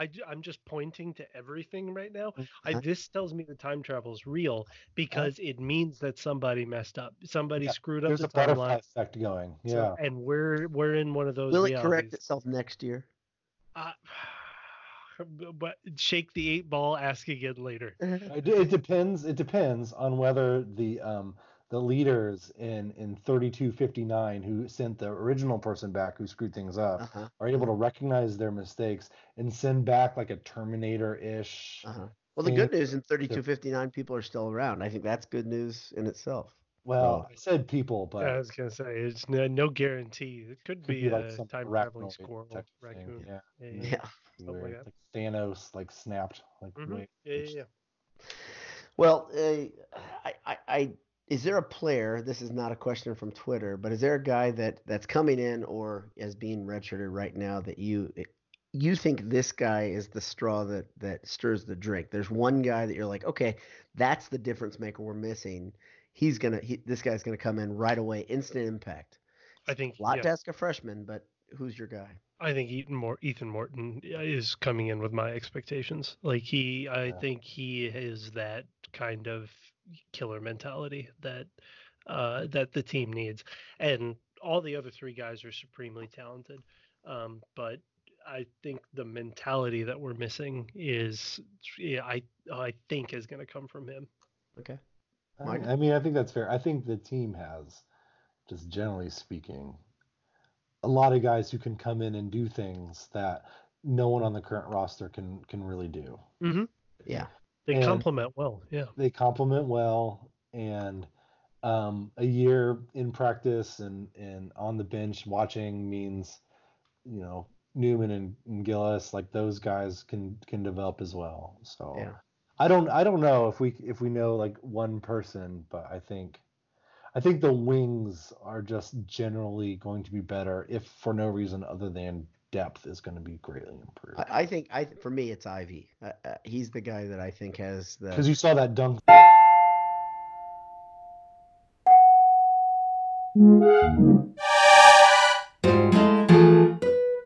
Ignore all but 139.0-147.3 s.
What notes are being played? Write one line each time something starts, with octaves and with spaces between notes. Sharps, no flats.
F5 A5
F#5
G#3 F4
G#4 F5 F#5
G1 D#2
C#3 F3 G3 A#3 D#4
D5 G5 G#5 A#5
B5 F#6
G#2 G3 F4 F#4 C5
G#3 A3 E4 D#5 F5
E3 F3 A3 F4 G#4
B4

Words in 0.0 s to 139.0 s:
I, I'm just pointing to everything right now. I, this tells me the time travel's real because it means that somebody messed up. Somebody Yeah, screwed up there's the a butterfly timeline. effect going. So- Yeah. and we're we're in one of those. Will it correct realities. itself next year? Uh, but shake the eight ball. Ask again later. It, it depends. It depends on whether the um the leaders in in 3259 who sent the original person back who screwed things up Uh-huh. are able to recognize their mistakes and send back like a Terminator ish. Uh-huh. Well, the good news in 3259 people are still around. I think that's good news in itself. Well, I said people, but I was gonna say it's no, no guarantee. It could, could be, be like a some time traveling squirrel, type of thing. raccoon. Yeah, Yeah, yeah, Yeah. Like where that. like Thanos like snapped like Mhm. wait. yeah, yeah, yeah. Well, uh, I, I, I, is there a player? This is not a question from Twitter, but is there a guy that that's coming in or is being redshirted right now that you you think this guy is the straw that that stirs the drink? There's one guy that you're like, okay, that's the difference maker we're missing. He's gonna, he, this guy's gonna come in right away, instant impact. I think A lot yeah. to ask a freshman, but who's your guy? I think Ethan Mor- Ethan Morton is coming in with my expectations. Like he, I Yeah. think he is that kind of killer mentality that uh, that the team needs, and all the other three guys are supremely talented. Um, but I think the mentality that we're missing is, yeah, I I think is going to come from him. Okay. I, I mean, I think that's fair. I think the team has, just generally speaking, a lot of guys who can come in and do things that no one on the current roster can can really do. Mm-hmm. Yeah. They complement well. Yeah. They complement well, and um, a year in practice and and on the bench watching means, you know, Newman and, and Gillis like those guys can can develop as well. So Yeah. I don't I don't know if we if we know like one person, but I think I think the wings are just generally going to be better if for no reason other than depth is going to be greatly improved. I, I think I for me it's Ivy. Uh, uh, he's the guy that I think has the Because you saw that dunk